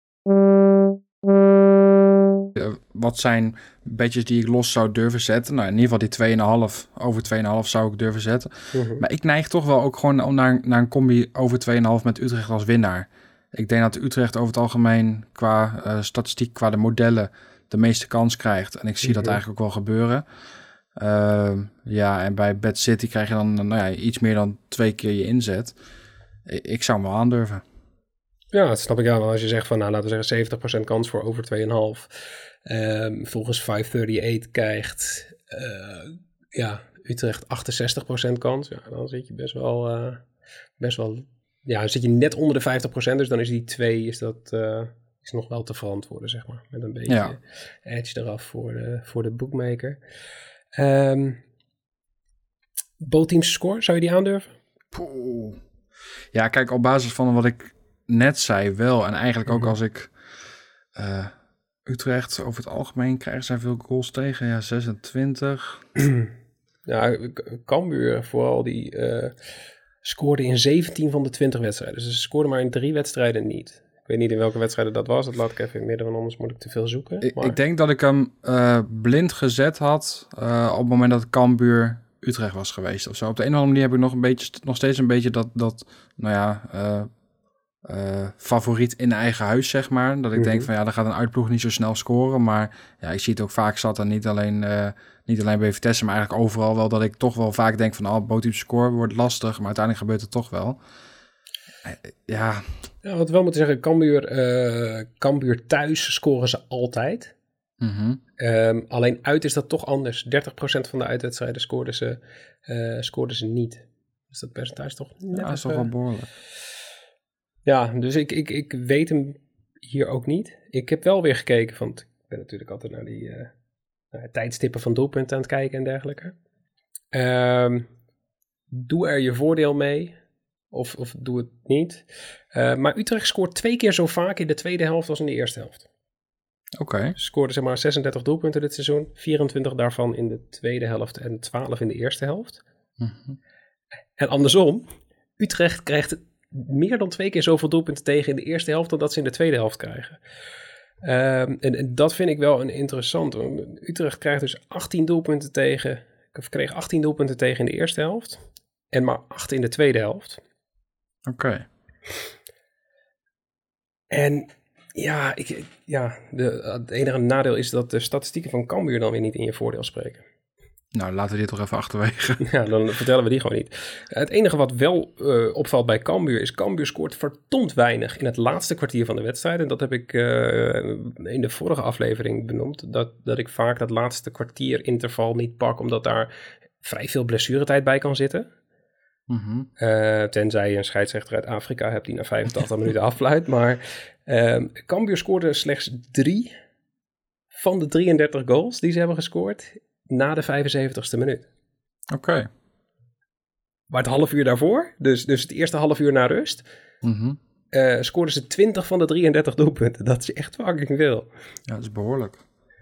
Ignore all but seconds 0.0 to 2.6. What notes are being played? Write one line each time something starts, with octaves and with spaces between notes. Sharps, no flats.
G3
G3